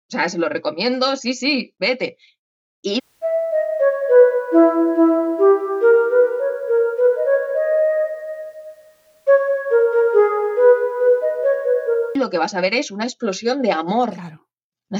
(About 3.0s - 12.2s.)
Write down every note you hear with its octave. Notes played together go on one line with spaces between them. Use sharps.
E5
D#5
C#5
B4
E4
E4
G4
A#4
B4
C#5
A#4
B4
D#5
C#5
D#5
C#5
A#4
A#4
G#4
B4
B4
D#5
C#5
B4
A#4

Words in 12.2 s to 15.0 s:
lo que vas a ver es una explosión de amor. Claro. Una